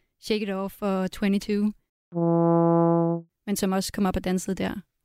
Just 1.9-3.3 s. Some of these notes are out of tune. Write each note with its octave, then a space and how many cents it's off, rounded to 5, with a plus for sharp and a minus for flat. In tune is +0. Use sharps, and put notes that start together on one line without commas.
E3 +35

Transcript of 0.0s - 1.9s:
Shake It Off og 22,